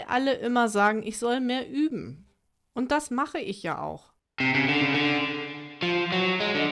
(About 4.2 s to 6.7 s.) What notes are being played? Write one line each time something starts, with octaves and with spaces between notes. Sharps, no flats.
C3
C#3
D3
C#3
D3
F3
F#3
G#3
D3